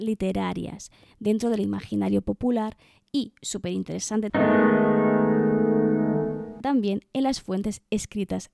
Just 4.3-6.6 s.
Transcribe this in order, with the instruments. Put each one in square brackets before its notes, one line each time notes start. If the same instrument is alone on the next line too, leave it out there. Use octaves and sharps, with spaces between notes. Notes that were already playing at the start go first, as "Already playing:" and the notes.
[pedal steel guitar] D#3 G#3 A3 B3 D#4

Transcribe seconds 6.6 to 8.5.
también, en las fuentes escritas